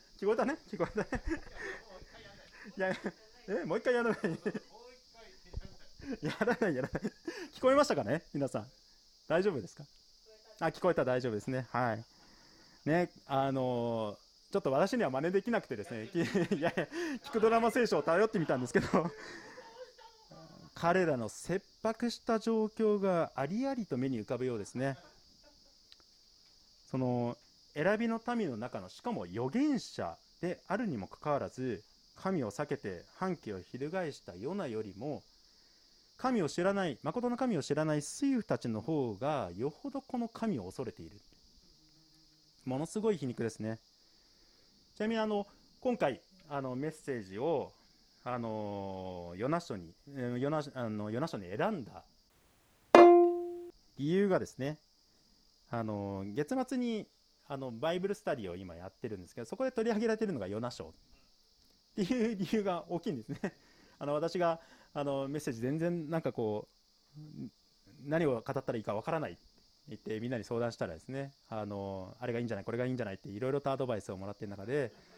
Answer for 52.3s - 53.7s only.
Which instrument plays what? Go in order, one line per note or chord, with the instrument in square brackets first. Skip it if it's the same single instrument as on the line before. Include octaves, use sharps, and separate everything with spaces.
[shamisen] F4